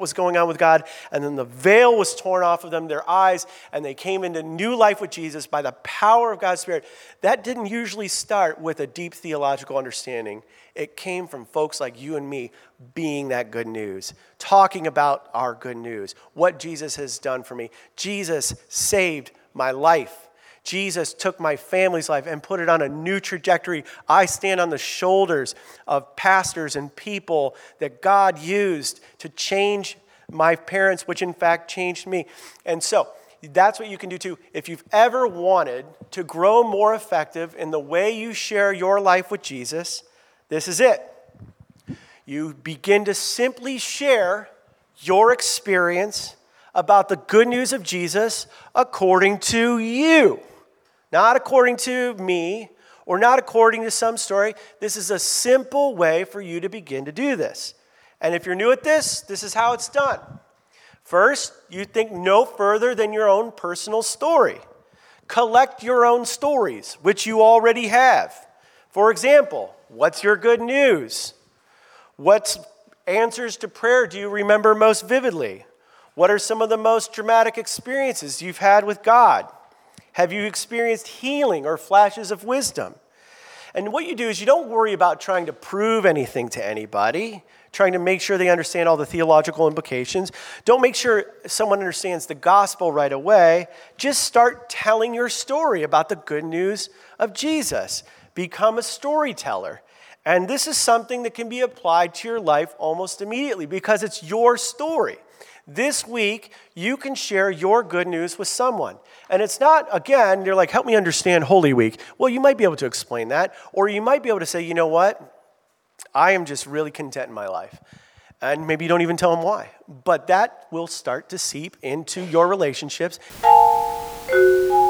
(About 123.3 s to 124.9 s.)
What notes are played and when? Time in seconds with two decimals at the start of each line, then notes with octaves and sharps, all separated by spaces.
123.43 A#4 F5 G#5 A5
124.29 F#4 C5
124.70 G#5